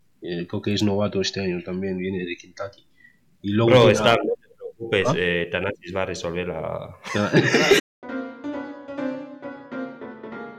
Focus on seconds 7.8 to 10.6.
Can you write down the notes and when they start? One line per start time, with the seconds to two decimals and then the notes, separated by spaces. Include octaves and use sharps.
8.03 B3
8.09 A#3 C4
8.44 D4
8.53 B3 C#4
8.88 C#4
8.98 C4 D4
9.42 B3 C#4
9.72 A#3 C4
10.01 A3 B3
10.23 A3
10.32 G#3 A#3